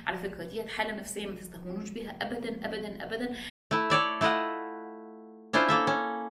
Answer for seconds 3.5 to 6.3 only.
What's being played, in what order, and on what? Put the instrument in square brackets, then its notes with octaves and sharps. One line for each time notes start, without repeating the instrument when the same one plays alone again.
[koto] A3 E4
A4 C#5 D5 E5
A3 E4 F4 D#5 F#5
C#4 D4 E4 F4 C5
A#3 A4 E5
C#4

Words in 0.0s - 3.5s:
على فكرة ديت حالة نفسية ما تستهونوش بيها ابدا ابدا ابدا.